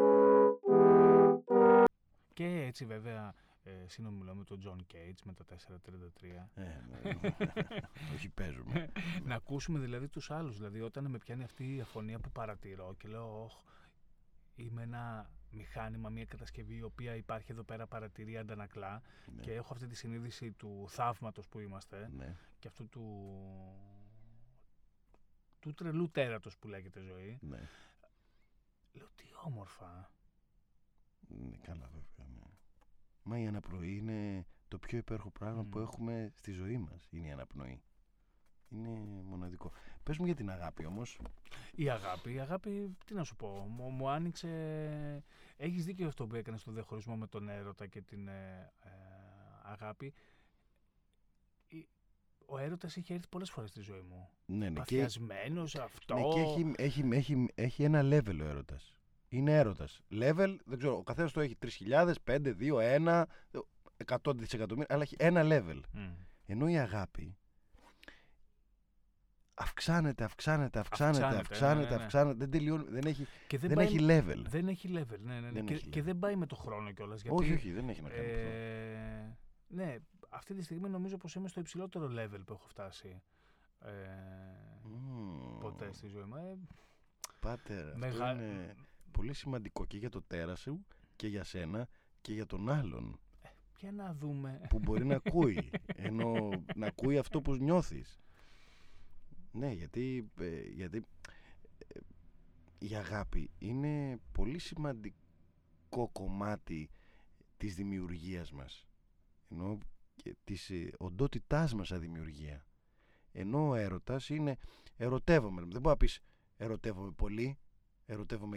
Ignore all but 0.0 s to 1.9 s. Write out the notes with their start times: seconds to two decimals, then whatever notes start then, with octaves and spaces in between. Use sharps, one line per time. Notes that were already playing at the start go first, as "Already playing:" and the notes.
Already playing: G#3 C#4 G#4 B4
0.66 E3 G#3 B3 G4
1.49 G3 B3 G4 A#4